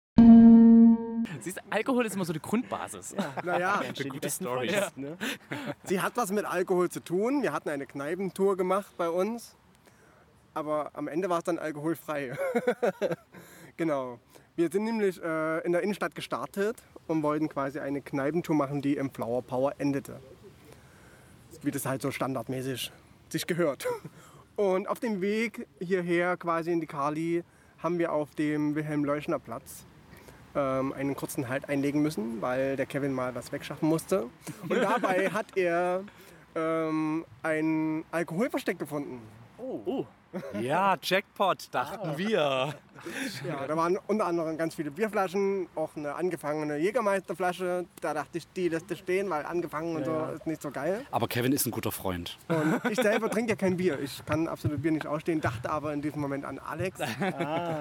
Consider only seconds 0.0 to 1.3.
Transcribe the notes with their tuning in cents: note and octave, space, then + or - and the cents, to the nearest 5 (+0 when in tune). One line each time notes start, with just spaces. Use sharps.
A#3 -30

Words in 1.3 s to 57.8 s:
Siehst du, Alkohol ist immer so die Grundbasis. Naja, Entstehen die gute Story. Freundschaften, Ne? sie hat was mit Alkohol zu tun. Wir hatten eine Kneipentour gemacht bei uns. Aber am Ende war es dann alkoholfrei. genau. Wir sind nämlich äh, in der Innenstadt gestartet und wollten quasi eine Kneipentour machen, die im Flower Power endete. Wie das halt so standardmäßig sich gehört. Und auf dem Weg hierher quasi in die Kali haben wir auf dem Wilhelm-Leuschner Platz ähm, einen kurzen Halt einlegen müssen, weil der Kevin mal was wegschaffen musste. Und dabei hat er ähm, ein Alkoholversteck gefunden. Oh, Ja, Jackpot, dachten wir. Ja, da waren unter anderem ganz viele Bierflaschen, auch eine angefangene Jägermeisterflasche. Da dachte ich, die lässt es stehen, weil angefangen und so ist nicht so geil. Aber Kevin ist ein guter Freund. Und ich selber trinke ja kein Bier. Ich kann absolut Bier nicht ausstehen, dachte aber in diesem Moment an Alex.